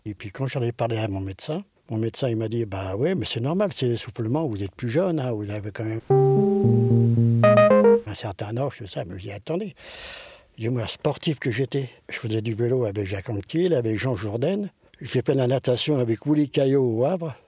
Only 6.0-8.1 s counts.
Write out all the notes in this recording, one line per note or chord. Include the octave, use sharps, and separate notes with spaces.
C#3 G4
G#3
A#2
A#2
A#2
G#3 D#5
D#5
G#3 C5
A#4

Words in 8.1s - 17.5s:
un certain âge, tout ça. Mais je dis, attendez, du moins sportif que j'étais. Je faisais du vélo avec Jacques Anquetil, avec Jean Jourdain. J'ai fait la natation avec Willy Caillot au Havre.